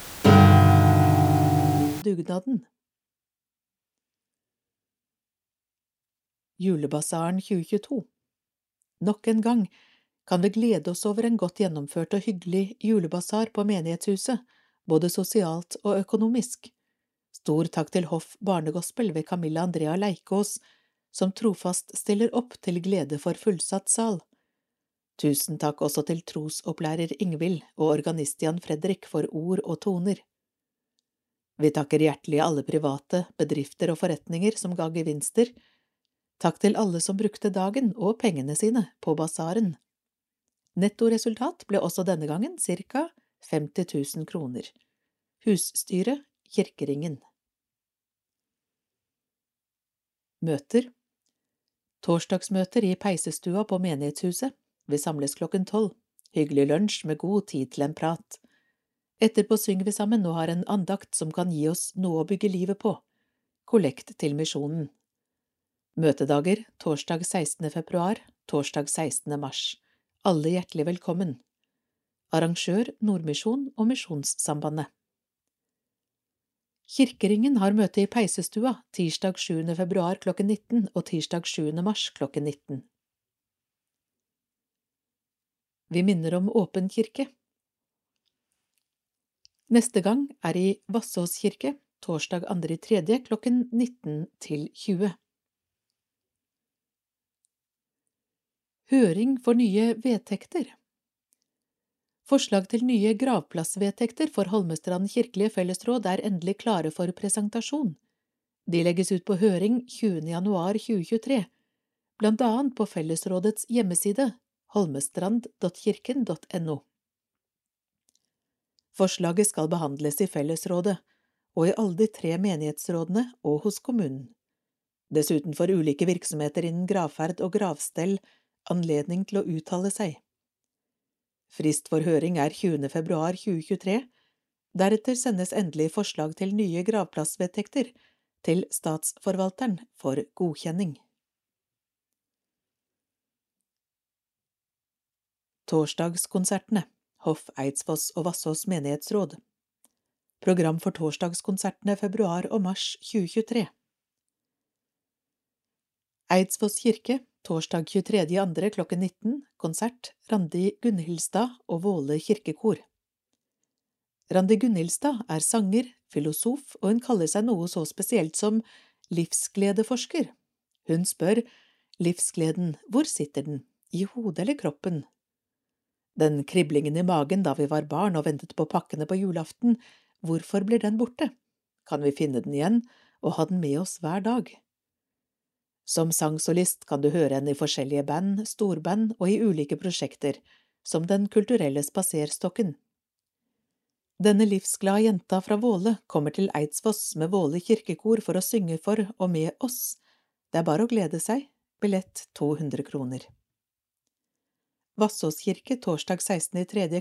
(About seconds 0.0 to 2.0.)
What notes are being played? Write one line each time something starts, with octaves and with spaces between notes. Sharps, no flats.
G2 B2 D3 D#3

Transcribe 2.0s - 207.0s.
dugnaden. Julebasaren 2022 Nok en gang kan vi glede oss over en godt gjennomført og hyggelig julebasar på menighetshuset, både sosialt og økonomisk. Stor takk til Hoff Barnegospel ved Camilla Andrea Leikås, som trofast stiller opp til glede for fullsatt sal. Tusen takk også til trosopplærer Ingvild og organist Jan Fredrik for ord og toner. Vi takker hjertelig alle private, bedrifter og forretninger som ga gevinster. Takk til alle som brukte dagen og pengene sine på basaren. Nettoresultat ble også denne gangen ca. 50 000 kroner. Husstyret Kirkeringen. Møter Torsdagsmøter i peisestua på menighetshuset. Vi samles klokken tolv. Hyggelig lunsj med god tid til en prat. Etterpå synger vi sammen og har en andakt som kan gi oss noe å bygge livet på. Kollekt til misjonen. Møtedager torsdag 16. februar, torsdag 16. mars. Alle hjertelig velkommen. Arrangør Nordmisjon og Misjonssambandet. Kirkeringen har møte i Peisestua tirsdag 7. februar klokken 19 og tirsdag 7. mars klokken 19. Vi minner om åpen kirke. Neste gang er i Vassås kirke, torsdag 2. tredje klokken 19 til 20. Høring for nye vedtekter Forslag til nye gravplassvedtekter for Holmestrand kirkelige fellesråd er endelig klare for presentasjon. De legges ut på høring 20. januar 2023, blant annet på fellesrådets hjemmeside holmestrand.kirken.no. Forslaget skal behandles i fellesrådet og i alle de tre menighetsrådene og hos kommunen. Dessuten får ulike virksomheter innen gravferd og gravstell anledning til å uttale seg. Frist for høring er 20. februar 2023. Deretter sendes endelig forslag til nye gravplassvedtekter til Statsforvalteren for godkjenning. Torsdagskonsertene Hoff Eidsfoss og Vassås menighetsråd Program for torsdagskonsertene februar og mars 2023 Eidsfoss kirke Torsdag 23.2. klokken 19 konsert Randi Gunnhildstad og Våle kirkekor. Randi Gunnhildstad er sanger, filosof, og hun kaller seg noe så spesielt som livsgledeforsker. Hun spør livsgleden, hvor sitter den, i hodet eller kroppen? Den kriblingen i magen da vi var barn og ventet på pakkene på julaften, hvorfor blir den borte? Kan vi finne den igjen? og ha den med oss hver dag. Som sangsolist kan du høre henne i forskjellige band, storband og i ulike prosjekter, som Den kulturelle spaserstokken. Denne livsglade jenta fra Våle kommer til Eidsfoss med Våle kirkekor for å synge for og med oss. Det er bare å glede seg. Billett 200 kroner. Vassås kirke torsdag 16.3.